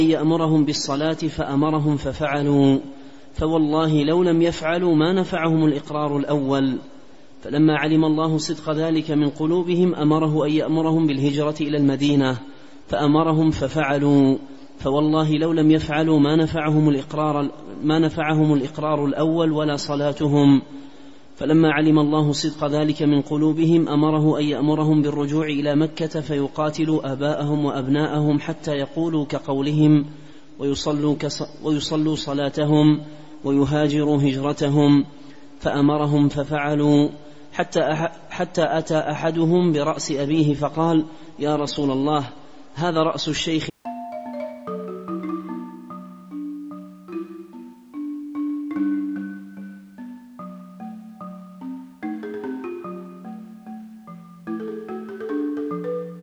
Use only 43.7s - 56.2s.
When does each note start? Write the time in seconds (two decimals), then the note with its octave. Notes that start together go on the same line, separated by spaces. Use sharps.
43.85 B3 F5
44.12 D#5
44.26 B3
44.33 D5
44.40 D#5
44.67 F#3 A4
44.88 F#4
45.08 F#3 E4
45.23 D#4
45.29 E4
45.49 B3
45.90 F#3
46.31 D4
46.71 F#3
47.08 F4
47.12 G3 E4
47.53 B3
47.94 D4
48.35 D4
48.71 D#4
48.76 G3 D4
49.16 G3
49.57 G3
49.98 B3
50.39 F#3
50.80 A3
51.21 F#3
51.61 C4
52.03 A3 D#4
52.23 G#4
52.34 G#4
52.44 C4 G4
52.64 F4
52.84 F#3
53.25 A3
53.67 A3
54.07 F3
54.47 A3 E4
54.60 A4
54.68 G#4
54.88 A3 F#4
55.09 G4
55.20 A4
55.29 D4 G#4
55.57 A4
55.71 F3
55.84 B4